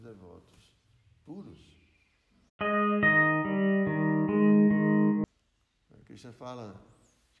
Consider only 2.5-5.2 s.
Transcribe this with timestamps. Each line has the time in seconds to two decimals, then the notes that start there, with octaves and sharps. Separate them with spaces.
2.61 G#3 D#5
3.03 D#3 D#5
3.45 G3
3.87 D#3
4.29 G#3
4.71 D#3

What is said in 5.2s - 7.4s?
A Krishna fala, acho